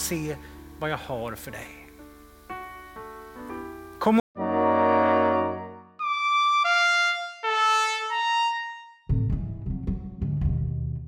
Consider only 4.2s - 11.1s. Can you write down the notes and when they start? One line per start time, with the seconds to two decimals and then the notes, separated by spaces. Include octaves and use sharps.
4.38 F#2 F#3 A#3 D#4 D5 A#5
6.02 D6
6.65 F5
7.45 A4
8.12 A#5
9.09 A2 C3
9.30 G#2 E3
9.66 C3 F#3
9.87 F#3
10.22 G#2 D3
10.41 D#2 B2